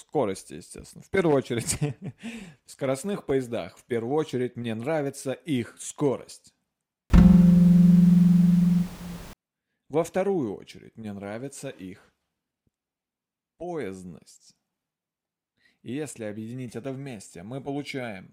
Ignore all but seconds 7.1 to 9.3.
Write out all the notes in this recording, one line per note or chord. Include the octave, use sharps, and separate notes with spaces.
F3 G3